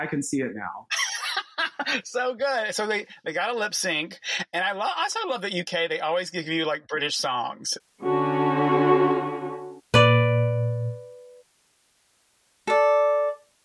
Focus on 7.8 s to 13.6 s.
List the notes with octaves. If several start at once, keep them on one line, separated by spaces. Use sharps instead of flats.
D3 C#4 F#4
A#2 B4 D5
A4 D5